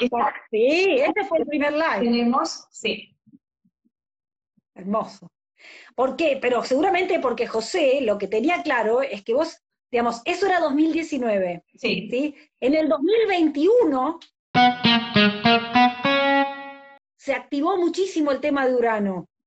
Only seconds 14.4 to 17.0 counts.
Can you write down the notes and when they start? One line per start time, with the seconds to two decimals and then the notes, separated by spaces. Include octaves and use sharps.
14.56 B3
14.85 A#3
15.16 G#3
15.45 A#3
15.75 B3
16.05 C#4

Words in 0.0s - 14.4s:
sí, ese fue el primer live. Tenemos, sí. Hermoso. ¿Por qué? Pero seguramente porque José lo que tenía claro es que vos, digamos, eso era 2019. Sí. ¿sí? En el 2021